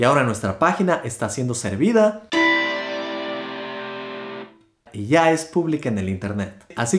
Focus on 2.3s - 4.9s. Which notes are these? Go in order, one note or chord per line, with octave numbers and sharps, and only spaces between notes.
A2 C3 E4 D5 B5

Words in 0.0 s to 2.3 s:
ahora nuestra página está siendo servida